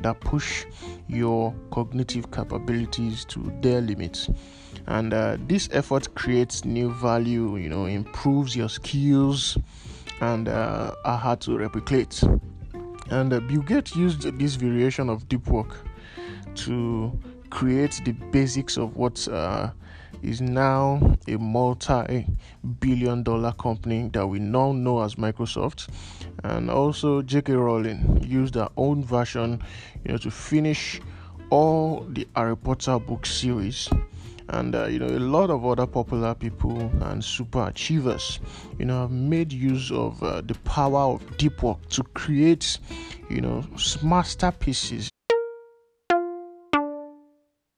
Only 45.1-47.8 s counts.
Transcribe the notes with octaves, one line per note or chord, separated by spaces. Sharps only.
A#4
F4
D4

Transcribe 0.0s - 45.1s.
that push your cognitive capabilities to their limits. And uh, this effort creates new value you know improves your skills and uh, are hard to replicate. And uh, bill gates used this variation of deep work to create the basics of what uh, is now a multi billion dollar company that we now know as Microsoft. And also, J.K. Rowling used her own version you know, to finish all the Harry Potter book series. And uh, you know, a lot of other popular people and super achievers, you know, have made use of uh, the power of deep work to create, you know, masterpieces,